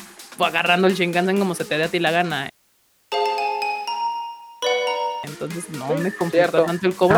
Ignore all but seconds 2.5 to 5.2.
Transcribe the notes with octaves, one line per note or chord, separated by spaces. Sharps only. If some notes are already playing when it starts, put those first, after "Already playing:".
G#4 C5 F5 A5
A5
G#5
G#5
A#5
B4 D5 F#5 B5
A#5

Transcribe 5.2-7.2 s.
Entonces no Sí, me complica cierto. tanto el cobro.